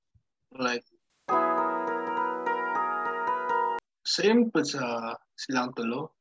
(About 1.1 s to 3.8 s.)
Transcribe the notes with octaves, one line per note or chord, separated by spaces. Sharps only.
F#3 B3 E4 G#4
A#4
A#4
A#4
B4
A#4
G#4
A#4
B4
A#4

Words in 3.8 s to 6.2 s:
same but sa silang tulo.